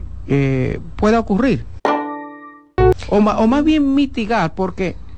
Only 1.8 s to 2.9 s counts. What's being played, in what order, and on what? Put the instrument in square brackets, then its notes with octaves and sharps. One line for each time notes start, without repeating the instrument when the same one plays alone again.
[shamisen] D3 E3 D4 [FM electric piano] D6 A#6
[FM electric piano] A1 A#2 A4 [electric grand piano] F#4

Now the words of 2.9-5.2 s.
o, o más bien mitigar, porque